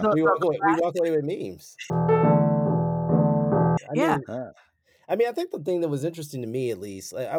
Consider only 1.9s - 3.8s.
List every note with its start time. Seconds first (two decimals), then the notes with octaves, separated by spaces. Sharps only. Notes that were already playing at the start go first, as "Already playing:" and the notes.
Already playing: E1
2.08 A4
2.23 E2 D3 A3
2.66 E1
3.09 E2 D3 A3
3.52 E1